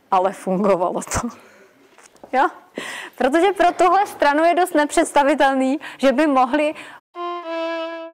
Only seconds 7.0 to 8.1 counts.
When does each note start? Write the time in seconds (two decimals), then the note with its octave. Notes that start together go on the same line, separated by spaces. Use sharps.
7.16 F4
7.45 E4